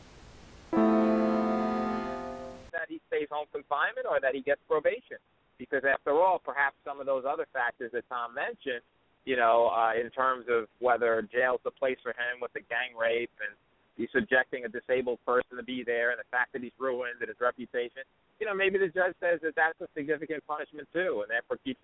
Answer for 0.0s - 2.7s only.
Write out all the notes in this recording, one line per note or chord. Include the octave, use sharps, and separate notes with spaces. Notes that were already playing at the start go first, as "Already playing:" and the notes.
C3 F3 A3 B3 E4